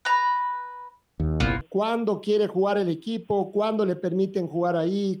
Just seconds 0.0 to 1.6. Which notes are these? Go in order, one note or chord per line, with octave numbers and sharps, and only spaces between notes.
B4 A#5
D#2
G1 C2 A#2 A#3 B3 F4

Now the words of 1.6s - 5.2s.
¿Cuándo quiere jugar el equipo? ¿Cuándo le permiten jugar ahí?